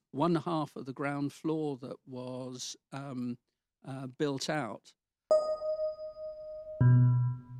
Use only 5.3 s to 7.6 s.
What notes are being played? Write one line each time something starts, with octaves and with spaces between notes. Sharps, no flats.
D#5
B2